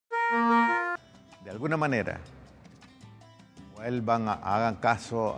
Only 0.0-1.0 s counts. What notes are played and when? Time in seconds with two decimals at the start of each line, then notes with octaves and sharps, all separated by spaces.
0.12 A#4
0.31 A#3
0.50 A#4
0.68 F4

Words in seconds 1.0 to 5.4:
de alguna manera, vuelvan, a- hagan caso